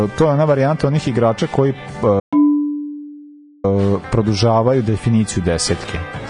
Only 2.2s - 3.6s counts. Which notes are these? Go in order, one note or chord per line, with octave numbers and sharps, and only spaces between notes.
D4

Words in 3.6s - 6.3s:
produžavaju definiciju desetke.